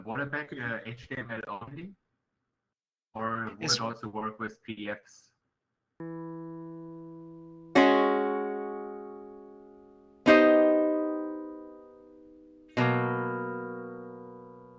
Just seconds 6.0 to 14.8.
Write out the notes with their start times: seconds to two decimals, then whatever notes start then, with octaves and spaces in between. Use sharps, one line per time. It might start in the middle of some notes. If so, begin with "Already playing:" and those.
Already playing: E3
7.75 G#3 C#4 F#4
10.26 B3 D#4 G4 C5 D#5
12.77 B2 F#3 A#3